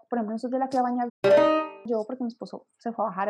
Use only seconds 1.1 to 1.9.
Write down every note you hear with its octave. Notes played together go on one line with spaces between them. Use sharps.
G3
A3
D#4